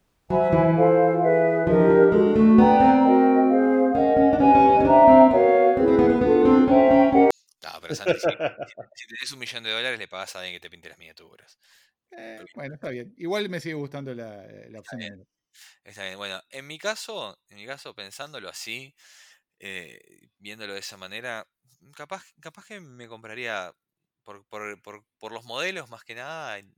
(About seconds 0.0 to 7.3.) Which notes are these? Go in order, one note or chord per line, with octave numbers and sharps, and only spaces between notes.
F#3 C5 E5 G#5 B5
E3
F4 A4 C5 F5
G#4 B4 E5
F3 D4 G4 A#4 D#5
F3
G#3 D4 F#4 A4
A3
B3 B4 D5 G5 A#5
C4
F#4 A#4 D#5 G5
G#4 C5 F5
C#4 A#4 D#5 F#5
C#4
D4
C#4 G4 B4 D#5 G#5
C#4
C#4
C#4
D4 C5 E5 G5 A#5
C4
B3 F#4 A#4 C#5 F5
C4 E4 G#4 B4
C4
B3
B3
B3 D4 F4 A4
C4
C#4 C5 E5 G5 A#5
C#4
C#4 G4 A#4 D#5 F#5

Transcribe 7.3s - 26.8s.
No, pero Santi, si, si tenés un millón de dólares, le pagás a alguien que te pinte las miniaturas. Eh, bueno, está bien. Igual me sigue gustando la, la opción de bien. Está bien. Bueno, en mi caso, en mi caso, pensándolo así, eh, viéndolo de esa manera, capaz, capaz que me compraría, por, por, por, por los modelos más que nada,